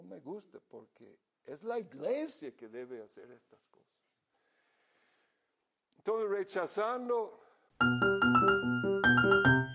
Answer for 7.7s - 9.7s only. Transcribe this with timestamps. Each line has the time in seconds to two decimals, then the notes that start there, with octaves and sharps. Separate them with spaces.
7.80 B2 F6
8.02 G3 F6
8.22 B2 F6
8.35 E6
8.42 G3
8.48 F6
8.62 B2
8.84 G3
9.04 B2 G6
9.17 F6
9.24 G3
9.31 F6
9.45 C3 G6